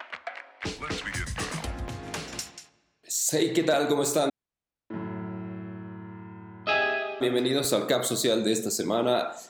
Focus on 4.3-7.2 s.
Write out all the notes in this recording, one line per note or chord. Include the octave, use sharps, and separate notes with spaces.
F#2 A2
G4 G#4 D#5 E5 G#5